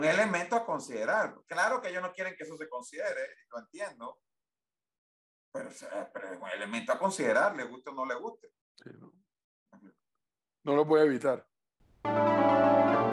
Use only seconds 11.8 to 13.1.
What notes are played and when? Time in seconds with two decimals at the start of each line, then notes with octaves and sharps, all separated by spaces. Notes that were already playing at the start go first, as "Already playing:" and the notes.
12.05 A2 G3 D4
12.16 E4
12.27 E4
12.38 C#4
12.49 D4
12.64 C#4
12.79 D4
12.88 F4
12.93 A#2 A3 G4